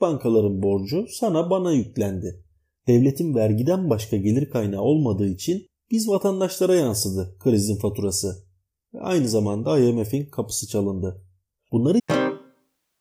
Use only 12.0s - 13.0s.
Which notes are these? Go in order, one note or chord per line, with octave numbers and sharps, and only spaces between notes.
D#3 G3 C4